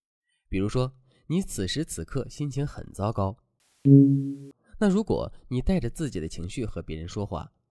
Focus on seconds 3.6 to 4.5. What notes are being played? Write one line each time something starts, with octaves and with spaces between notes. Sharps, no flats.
C#3